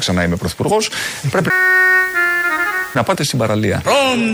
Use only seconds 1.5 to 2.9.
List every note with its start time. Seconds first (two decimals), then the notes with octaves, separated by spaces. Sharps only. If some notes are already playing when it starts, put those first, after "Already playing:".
Already playing: F#4
2.15 F4
2.43 F4
2.50 D#4
2.58 F4
2.66 G#4
2.72 F#4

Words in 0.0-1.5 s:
ξανά είμαι Πρωθυπουργό, πρέπει